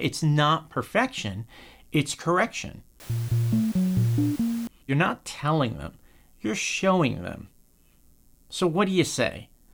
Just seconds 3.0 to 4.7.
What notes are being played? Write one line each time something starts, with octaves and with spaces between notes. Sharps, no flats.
A#2
A#2
A3
F#3
A#2
D4
A#3